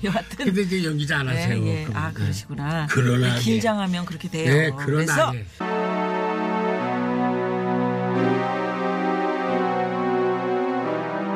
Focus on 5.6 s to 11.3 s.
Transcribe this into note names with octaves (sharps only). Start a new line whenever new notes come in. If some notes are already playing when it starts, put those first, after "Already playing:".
Already playing: F#3 A3 D#4 A4
B2 F#3 B3
F#3 C4 D#4 G4
B2 F#3 C4 F#4
E3 G3 D#4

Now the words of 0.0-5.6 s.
여하튼. 근데 이제 연기 잘하세요. 예, 예. 그분. 아 그러시구나. 그러나게. 긴장하면 그렇게 돼요. 네, 그래서 그러나게.